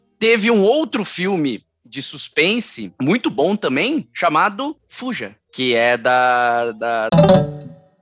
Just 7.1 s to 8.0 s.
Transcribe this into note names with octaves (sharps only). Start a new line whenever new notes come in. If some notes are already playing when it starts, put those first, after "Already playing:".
E3
D4
G4
F#3
D3